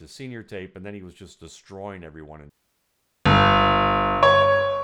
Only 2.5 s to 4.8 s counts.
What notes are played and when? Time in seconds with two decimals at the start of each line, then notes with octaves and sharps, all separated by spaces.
3.26 G1
4.23 C#5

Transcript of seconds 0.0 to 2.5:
his senior tape and then he was just destroying everyone in